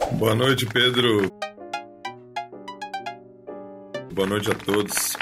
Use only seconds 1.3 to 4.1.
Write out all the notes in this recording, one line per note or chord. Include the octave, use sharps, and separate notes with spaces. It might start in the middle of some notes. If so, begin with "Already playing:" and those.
Already playing: G#3
D#5 G5
D4 F4
F5 G#5
B2 G5 B5
F5 G#5
G3 D4 G#4 D5
B5
G#5
G5
B2
F5 G#5
G3 D4 G#4 D5
C3 D5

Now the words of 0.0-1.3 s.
Boa noite, Pedro.